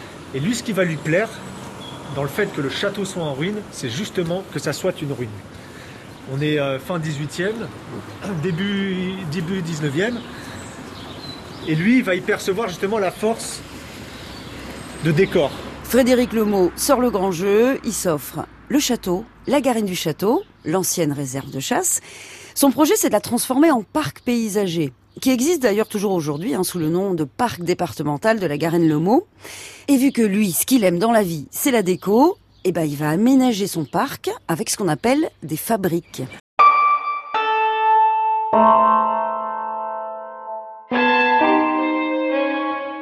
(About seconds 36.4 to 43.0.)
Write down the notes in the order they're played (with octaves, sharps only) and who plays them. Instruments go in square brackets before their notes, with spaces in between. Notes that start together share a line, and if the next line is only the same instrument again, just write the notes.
[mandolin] D6
A4
[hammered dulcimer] A3 C5 A#5
[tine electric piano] B3 G#6 [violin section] A5 B5 C6
[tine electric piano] D#4 C6 [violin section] G4
[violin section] C5
C#4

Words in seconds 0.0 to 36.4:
Et lui, ce qui va lui plaire, dans le fait que le château soit en ruine, c'est justement que ça soit une ruine. On est euh, fin 18e, début, début 19e. Et lui, il va y percevoir justement la force de décor. Frédéric Lemo sort le grand jeu, il s'offre le château, la garenne du château, l'ancienne réserve de chasse. Son projet, c'est de la transformer en parc paysager, qui existe d'ailleurs toujours aujourd'hui hein, sous le nom de parc départemental de la Garenne-le-Maux. Et vu que lui, ce qu'il aime dans la vie, c'est la déco, eh ben, il va aménager son parc avec ce qu'on appelle des fabriques.